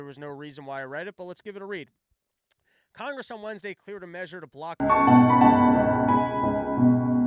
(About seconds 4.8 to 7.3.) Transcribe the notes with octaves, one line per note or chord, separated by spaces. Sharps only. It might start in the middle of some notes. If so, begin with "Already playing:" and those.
Already playing: C#2
A5 C#6
B2 F#5 A5
B5
C#2 F#5 A5
C#2
C#2 G#5 B5
C#2
B2